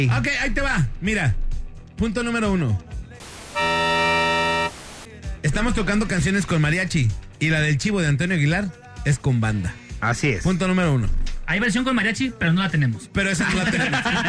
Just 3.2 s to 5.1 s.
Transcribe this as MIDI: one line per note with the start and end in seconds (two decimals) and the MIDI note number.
3.56 4.66 40
3.56 4.66 74
3.56 4.66 82
3.56 4.66 86
3.56 4.66 88